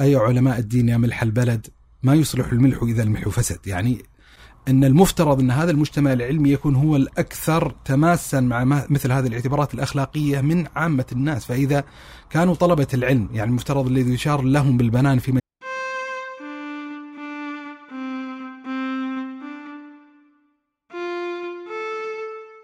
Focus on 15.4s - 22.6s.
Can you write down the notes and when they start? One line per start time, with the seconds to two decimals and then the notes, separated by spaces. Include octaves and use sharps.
15.64 C5
16.40 D4
17.15 D4
17.90 C4
18.66 C4
19.42 D4
20.92 F4
21.68 A4